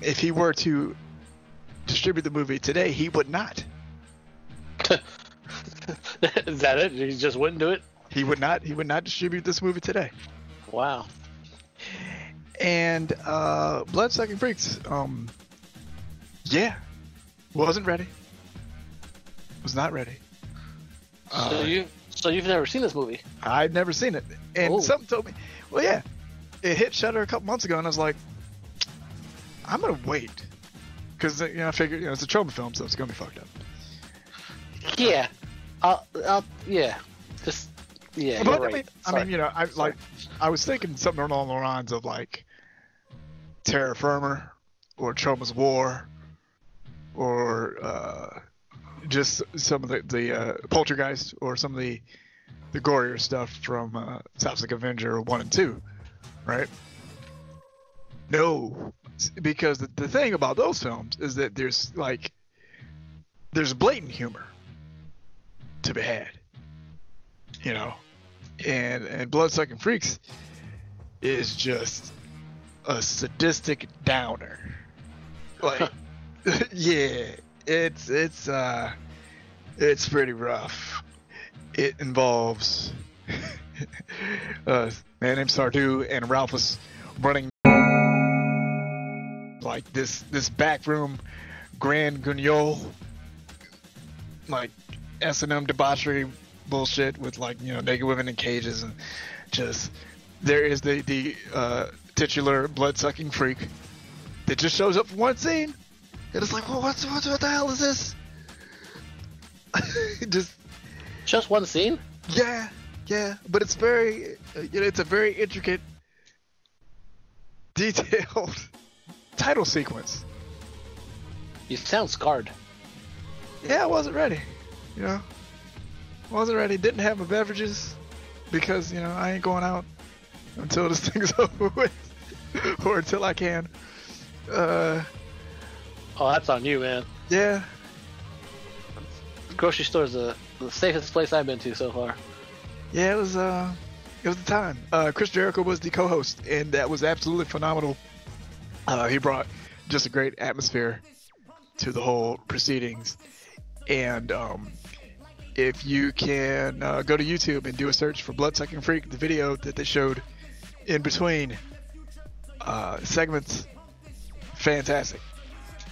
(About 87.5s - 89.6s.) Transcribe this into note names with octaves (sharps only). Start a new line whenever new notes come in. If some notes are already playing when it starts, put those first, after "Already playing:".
D3 A3 C4 C#7 D#7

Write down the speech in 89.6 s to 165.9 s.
like this this back room Grand Guignol like S and M debauchery bullshit with like you know naked women in cages and just there is the the uh, titular blood sucking freak that just shows up for one scene and it's like well what's what, what the hell is this just just one scene. yeah yeah but it's very you know it's a very intricate detailed title sequence You sound scarred. yeah, I wasn't ready. You know, wasn't ready. Didn't have my beverages because you know I ain't going out until this thing's over with, or until I can. Uh, Oh, that's on you, man. yeah, Grocery store's the, the safest place I've been to so far. yeah. It was uh, it it was the time. Uh, Chris Jericho was the co-host, and that was absolutely phenomenal. Uh, he brought just a great atmosphere to the whole proceedings. And um, if you can uh, go to YouTube and do a search for Bloodsucking Freak, the video that they showed in between uh, segments, fantastic.